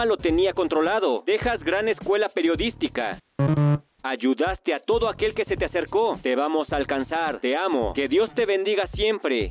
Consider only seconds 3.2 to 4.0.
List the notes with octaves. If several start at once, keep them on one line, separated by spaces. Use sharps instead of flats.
C#3
D#3
D3